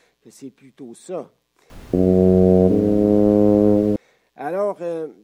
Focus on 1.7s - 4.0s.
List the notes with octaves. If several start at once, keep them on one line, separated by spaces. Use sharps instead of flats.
F#2
G#2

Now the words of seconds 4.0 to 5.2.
Alors,